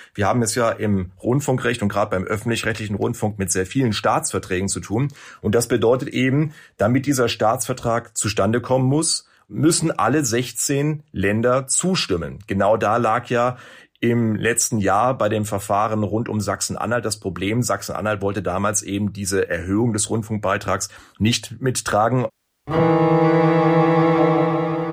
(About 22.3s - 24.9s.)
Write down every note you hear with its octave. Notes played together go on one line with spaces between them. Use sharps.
D#3 E3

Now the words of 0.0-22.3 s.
Wir haben es ja im Rundfunkrecht und gerade beim öffentlich-rechtlichen Rundfunk mit sehr vielen Staatsverträgen zu tun. Und das bedeutet eben, damit dieser Staatsvertrag zustande kommen muss, müssen alle 16 Länder zustimmen. Genau da lag ja im letzten Jahr bei dem Verfahren rund um Sachsen-Anhalt das Problem. Sachsen-Anhalt wollte damals eben diese Erhöhung des Rundfunkbeitrags nicht mittragen.